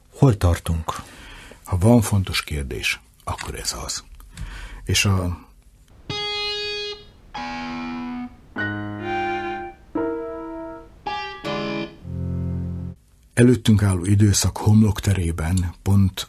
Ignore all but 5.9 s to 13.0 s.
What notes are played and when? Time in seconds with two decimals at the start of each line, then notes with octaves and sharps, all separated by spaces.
6.10 G#4
7.35 B3 B4 G#5
8.56 G#2 F#6 A#6
9.00 F4 G5
9.95 E4 A#4
11.07 G4 G#5
11.45 D3 E3 G#3 D4 E4 C6
12.03 F2 C3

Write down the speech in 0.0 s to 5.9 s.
Hol tartunk? Ha van fontos kérdés, akkor ez az. És a